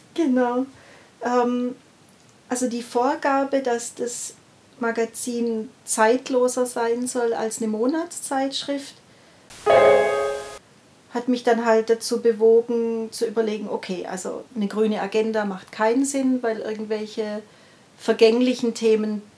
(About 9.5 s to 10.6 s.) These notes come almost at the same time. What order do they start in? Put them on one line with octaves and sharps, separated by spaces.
G#4 C#5 C5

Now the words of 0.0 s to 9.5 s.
Genau. Ähm, also die Vorgabe, dass das Magazin zeitloser sein soll als eine Monatszeitschrift,